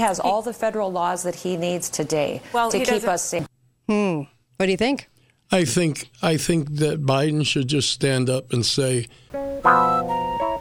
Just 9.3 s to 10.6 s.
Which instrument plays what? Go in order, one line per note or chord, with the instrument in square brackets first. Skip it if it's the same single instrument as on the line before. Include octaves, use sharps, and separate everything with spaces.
[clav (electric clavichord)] C#4
[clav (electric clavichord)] B2 F3 B3 [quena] E6
[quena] A#5
[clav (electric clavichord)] E4 C#5